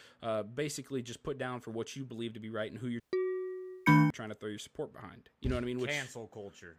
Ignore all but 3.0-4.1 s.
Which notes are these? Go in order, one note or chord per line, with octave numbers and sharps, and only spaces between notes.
F#4
D#3 A3 D4 B5 G6 C#7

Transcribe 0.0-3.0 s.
uh, basically just put down for what you believe to be right and who you're